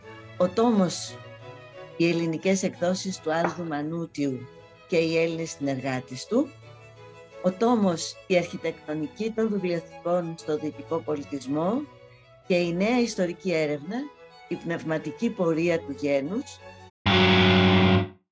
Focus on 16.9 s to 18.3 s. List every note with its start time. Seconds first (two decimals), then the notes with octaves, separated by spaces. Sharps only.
17.06 G2 F#3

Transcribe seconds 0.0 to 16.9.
ο τόμος «Οι ελληνικές εκδόσεις του Άλδου Μανούτιου και οι Έλληνες συνεργάτες του, ο τόμος «Η αρχιτεκτονική των βιβλιοθηκών στο δυτικό πολιτισμό» και η νέα ιστορική έρευνα «Η πνευματική πορεία του γένους»